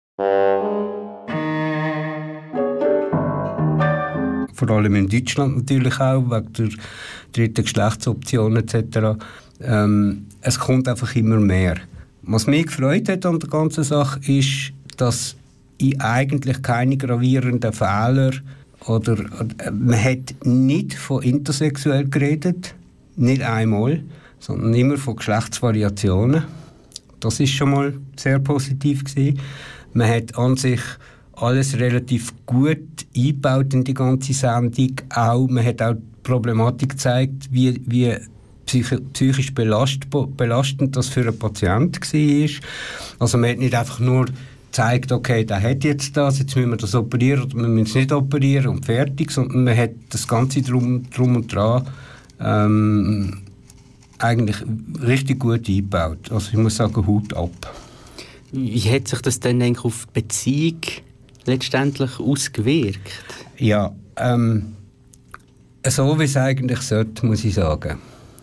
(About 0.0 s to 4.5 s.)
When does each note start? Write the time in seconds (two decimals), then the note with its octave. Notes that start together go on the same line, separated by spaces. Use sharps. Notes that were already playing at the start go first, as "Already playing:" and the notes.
0.19 G2
0.61 G#3
1.28 D#3
2.53 B3 G#4 C#5
2.81 D4 G4 A4
3.13 G1
3.58 D#2 D#3
3.78 C#5 D5 F#5 D6 G6 A6
4.14 F2 G#3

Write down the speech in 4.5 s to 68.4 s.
vor allem in Deutschland natürlich auch, wegen der dritten Geschlechtsoption etc. Ähm, es kommt einfach immer mehr. Was mich gefreut hat an der ganzen Sache ist, dass ich eigentlich keine gravierenden Fehler oder äh, man hat nicht von intersexuell geredet, nicht einmal, sondern immer von Geschlechtsvariationen. Das ist schon mal sehr positiv gewesen. Man hat an sich alles relativ gut eingebaut in die ganze Sendung. Auch, man hat auch die Problematik gezeigt, wie, wie psychisch belast, belastend das für einen Patienten war. Also man hat nicht einfach nur zeigt, okay, der hat jetzt das, jetzt müssen wir das operieren oder wir müssen es nicht operieren und fertig, sondern man hat das Ganze drum, drum und dran ähm, eigentlich richtig gut eingebaut. Also ich muss sagen, Hut ab. Wie hat sich das dann eigentlich auf die Beziehung letztendlich ausgewirkt? Ja, ähm, so wie es eigentlich sollte, muss ich sagen.